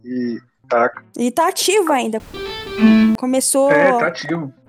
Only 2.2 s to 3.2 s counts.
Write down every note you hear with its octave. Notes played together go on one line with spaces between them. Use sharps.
G4
A4
G4
A3
E4